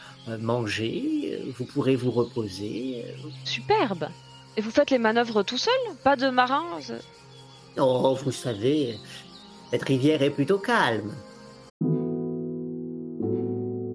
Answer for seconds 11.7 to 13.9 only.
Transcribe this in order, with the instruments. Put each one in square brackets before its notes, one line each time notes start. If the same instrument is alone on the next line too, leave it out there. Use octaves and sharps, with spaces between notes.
[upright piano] E3 B3 F#4 A4
A2 G3 B3 F#4 A4